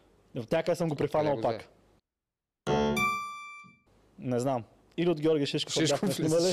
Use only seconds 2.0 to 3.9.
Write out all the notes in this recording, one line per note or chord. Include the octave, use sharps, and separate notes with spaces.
D2
D6